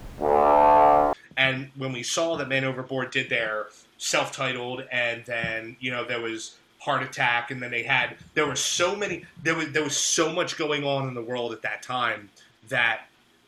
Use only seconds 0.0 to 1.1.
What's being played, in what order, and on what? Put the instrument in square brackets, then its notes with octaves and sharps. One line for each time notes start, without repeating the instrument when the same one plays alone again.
[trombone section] D2